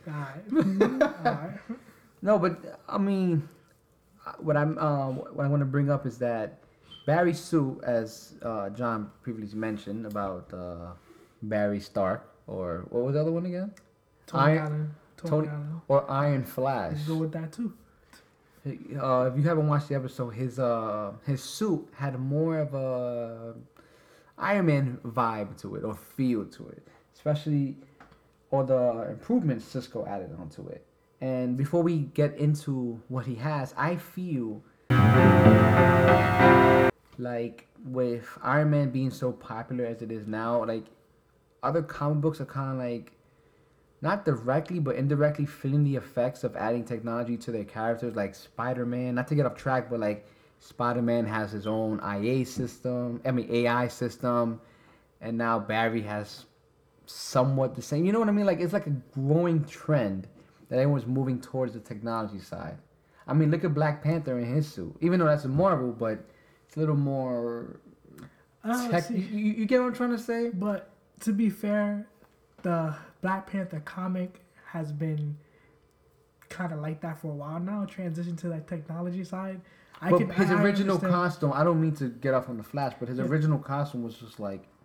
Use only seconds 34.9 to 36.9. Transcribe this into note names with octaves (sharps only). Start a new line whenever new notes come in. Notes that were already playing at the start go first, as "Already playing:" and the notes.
Already playing: D2 B2
G2
A2
C3 F3
G2
D2 A2
C3 F3
C2
C3 G3 C4 F4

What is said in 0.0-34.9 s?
Alright. Mm-hmm. Alright. No, but I mean, what I'm uh, what I want to bring up is that Barry suit, as uh, John previously mentioned about uh, Barry Stark, or what was the other one again? Tony Iron- Allen. Tony, Tony- Allen. Or Iron Flash. Go with that too. Uh, if you haven't watched the episode, his uh his suit had more of a Iron Man vibe to it or feel to it, especially all the improvements Cisco added onto it. And before we get into what he has, I feel